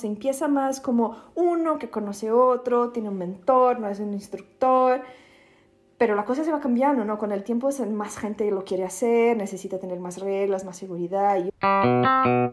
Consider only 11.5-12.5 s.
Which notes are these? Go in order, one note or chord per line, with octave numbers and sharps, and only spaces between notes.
G3
B2
C4
B2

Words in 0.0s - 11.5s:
Se empieza más como uno que conoce otro, tiene un mentor, no es un instructor, pero la cosa se va cambiando, ¿no? Con el tiempo más gente lo quiere hacer, necesita tener más reglas, más seguridad y